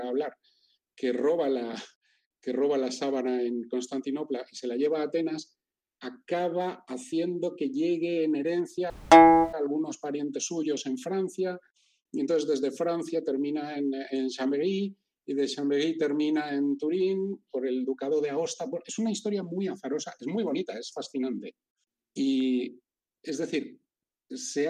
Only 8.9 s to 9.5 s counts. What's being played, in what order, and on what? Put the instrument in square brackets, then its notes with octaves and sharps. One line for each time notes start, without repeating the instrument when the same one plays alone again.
[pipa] E3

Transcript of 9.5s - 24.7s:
a algunos parientes suyos en Francia, y entonces desde Francia termina en, en Chambéry, y de Chambéry termina en Turín por el ducado de Aosta. Es una historia muy azarosa, es muy bonita, es fascinante. Y es decir, se